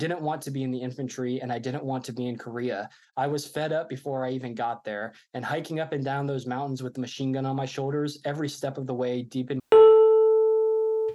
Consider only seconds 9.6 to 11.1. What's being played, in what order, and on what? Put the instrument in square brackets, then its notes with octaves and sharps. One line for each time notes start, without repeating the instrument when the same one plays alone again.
[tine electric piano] A4